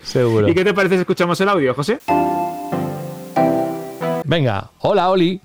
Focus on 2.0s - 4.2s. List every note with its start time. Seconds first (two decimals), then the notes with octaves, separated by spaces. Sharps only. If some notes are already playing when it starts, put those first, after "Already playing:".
2.08 F2 E3 G3 D4 F4 F5 A5
2.72 G2 D3 F3 C4
3.36 E2 C3 E3 G3 C4 E5 G5
4.01 E3 B3 E4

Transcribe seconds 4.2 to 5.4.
Venga, hola Oli.